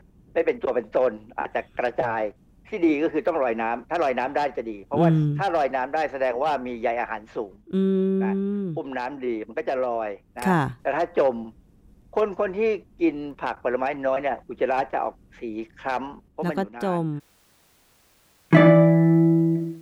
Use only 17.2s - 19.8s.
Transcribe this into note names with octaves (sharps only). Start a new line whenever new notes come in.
E3 E4 D5